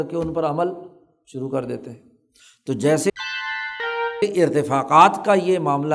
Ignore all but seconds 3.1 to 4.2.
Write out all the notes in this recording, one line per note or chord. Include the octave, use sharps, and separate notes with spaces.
A5 C6 F#6 G6 B6
A#4 G5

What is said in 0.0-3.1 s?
کے ان پر عمل شروع کر دیتے ہیں۔ تو جیسے